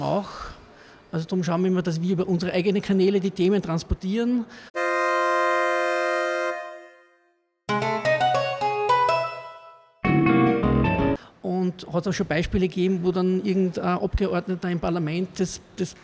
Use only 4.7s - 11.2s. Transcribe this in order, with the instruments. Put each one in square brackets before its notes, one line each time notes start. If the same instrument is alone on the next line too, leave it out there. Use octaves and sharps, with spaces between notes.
[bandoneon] F4 C5 D#5
[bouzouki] G#3
A3
D#4
F#5
C#5
G#4
B4
E5
[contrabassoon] F1 [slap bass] D3 F#3 G#3 [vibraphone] C#4 E4 [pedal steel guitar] F#4
[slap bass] C3 F#3 [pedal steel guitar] A#3 F#4
[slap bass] G3 [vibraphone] A#4
[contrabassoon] E1 [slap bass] C2 [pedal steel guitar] G#3
[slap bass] G2 F3 G3 [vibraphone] G#4 C#5 E5 [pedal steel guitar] A5
[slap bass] D#1 A1 [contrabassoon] C#3 [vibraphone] C4 D5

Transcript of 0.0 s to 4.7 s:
auch. Also darum schauen wir immer, dass wir über unsere eigenen Kanäle die Themen transportieren.